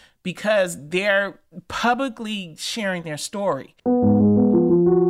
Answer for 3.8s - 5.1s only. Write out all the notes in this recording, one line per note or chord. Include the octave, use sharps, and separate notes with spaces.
B3
G#2
G#3
B3
F3
F3
F#4